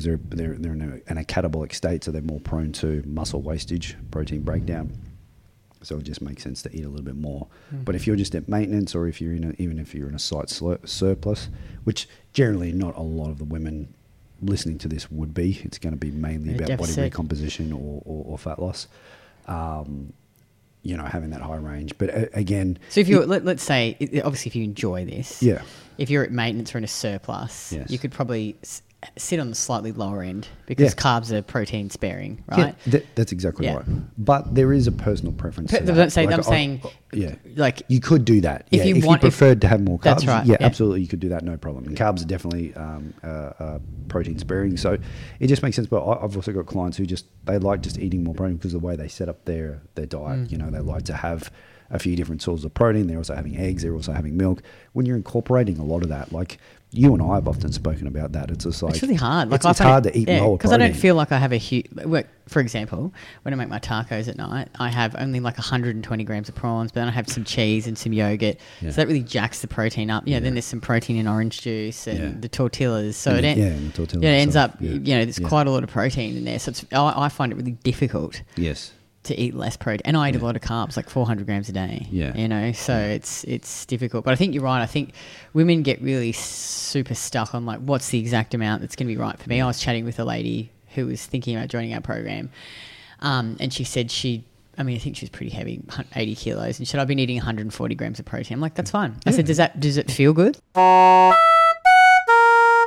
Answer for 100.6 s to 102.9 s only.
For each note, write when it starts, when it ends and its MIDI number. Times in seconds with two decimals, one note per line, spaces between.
100.76 101.30 54
101.30 101.71 76
101.85 102.17 78
102.28 102.83 70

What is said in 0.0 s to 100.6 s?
they're they're they're in a, in a catabolic state, so they're more prone to muscle wastage, protein breakdown. So it just makes sense to eat a little bit more. But if you're just at maintenance, or if you're in a, even if you're in a slight slu- surplus, which generally not a lot of the women listening to this would be, it's going to be mainly about body recomposition or, or, or fat loss. Um, you know, having that high range. But uh, again, So if you let, let's say, obviously, if you enjoy this, yeah, if you're at maintenance or in a surplus, Yes. you could probably sit on the slightly lower end because Yeah. carbs are protein sparing, Yeah, right? that, that's exactly Yeah. right. But there is a personal preference. Per- that. I'm saying- I'm I- saying, yeah, like, you could do that. if yeah, you if want- you if- preferred to have more carbs, That's right, Yeah, yeah. absolutely, you could do that, no problem. And carbs are definitely um, uh, uh, protein sparing, so it just makes sense. But I- I've also got clients who just they like just eating more protein because of the way they set up their their diet. Mm. You know, they like to have a few different sources of protein. They're also having eggs. They're also having milk. When you're incorporating a lot of that, like you and I have often spoken about that. It's just like it's really hard. Like it's, it's hard to eat yeah, because I don't feel like I have a huge. For example, when I make my tacos at night, I have only like 120 grams of prawns, but then I have some cheese and some yogurt. Yeah. So that really jacks the protein up. Yeah, then there's some protein in orange juice and Yeah. the tortillas. So it, en- yeah, and the tortilla yeah, it ends itself, up. yeah. You know, there's Yeah. quite a lot of protein in there. So it's, I, I find it really difficult Yes. To eat less protein, and I eat a lot of carbs, like 400 grams a day. Yeah. you know, so it's it's difficult. But I think you're right. I think women get really super stuck on like what's the exact amount that's going to be right for me. I was chatting with a lady who was thinking about joining our program, um, and she said she. I mean, I think she's pretty heavy, 80 kilos, and she said, I've been eating 140 grams of protein. I'm like, that's fine. I said, does that, does it feel good?